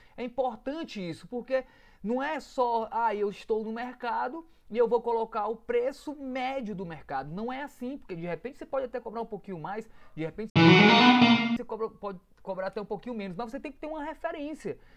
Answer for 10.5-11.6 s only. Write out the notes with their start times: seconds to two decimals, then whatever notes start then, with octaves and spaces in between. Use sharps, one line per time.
10.56 E3
10.67 F#3
10.78 G#3
10.88 A#3
11.00 B3
11.22 A#3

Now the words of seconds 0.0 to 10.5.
É importante isso, porque não é só, ah, eu estou no mercado e eu vou colocar o preço médio do mercado. Não é assim, porque de repente você pode até cobrar um pouquinho mais, de repente